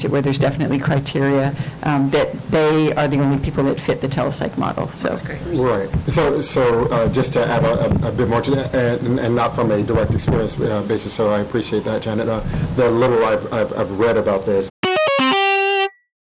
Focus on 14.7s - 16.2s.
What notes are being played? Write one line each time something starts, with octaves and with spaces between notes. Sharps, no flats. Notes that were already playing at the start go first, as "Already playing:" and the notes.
F#4
D#5
C#5
C4
G4